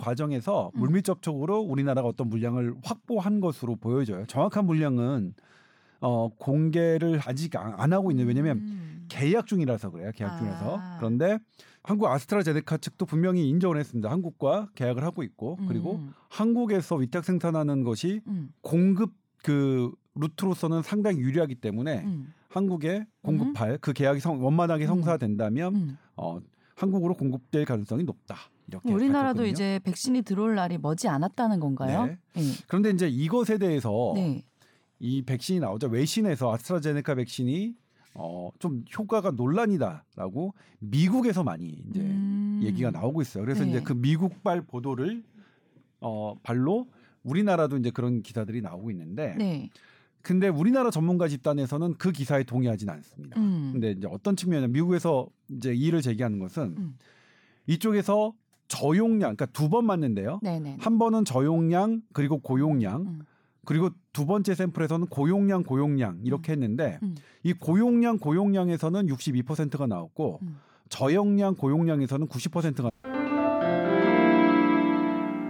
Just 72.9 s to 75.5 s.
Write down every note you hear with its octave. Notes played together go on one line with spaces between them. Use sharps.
C4
D4
D4
E4
F3
G3 E4
A#3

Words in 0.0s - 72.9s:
과정에서 음. 물밑 접촉으로 우리나라가 어떤 물량을 확보한 것으로 보여져요. 정확한 물량은 어 공개를 아직 안, 안 하고 있는 왜냐면 음. 계약 중이라서 그래요. 계약 아. 중이라서. 그런데 한국 아스트라제네카 측도 분명히 인정을 했습니다. 한국과 계약을 하고 있고 그리고 음. 한국에서 위탁 생산하는 것이 음. 공급 그 루트로서는 상당히 유리하기 때문에 음. 한국에 공급할 그 계약이 성, 원만하게 성사된다면 음. 어 한국으로 공급될 가능성이 높다. 이렇게 우리나라도 밝혔거든요. 이제 백신이 들어올 날이 머지 않았다는 건가요? 네. 네. 그런데 이제 이것에 대해서 네. 이 백신이 나오자 외신에서 아스트라제네카 백신이 어좀 효과가 논란이다라고 미국에서 많이 이제 음. 얘기가 나오고 있어요. 그래서 네. 이제 그 미국발 보도를 어 발로 우리나라도 이제 그런 기사들이 나오고 있는데 네. 근데 우리나라 전문가 집단에서는 그 기사에 동의하지는 않습니다. 음. 근데 이제 어떤 측면이냐 미국에서 이제 이의를 제기하는 것은 음. 이쪽에서 저용량 그러니까 두번 맞는데요. 네네. 한 번은 저용량 그리고 고용량 음. 그리고 두 번째 샘플에서는 고용량 고용량 이렇게 했는데 음. 이 고용량 고용량에서는 62%가 나왔고 음. 저용량 고용량에서는 90%가